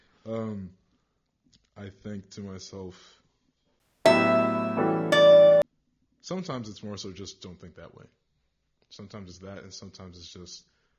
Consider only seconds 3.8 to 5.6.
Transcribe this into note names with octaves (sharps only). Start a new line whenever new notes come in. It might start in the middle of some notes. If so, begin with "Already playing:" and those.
A2 F#3 B3 E4 G4 E5
E3 G3 C#4 F#4 A4
D5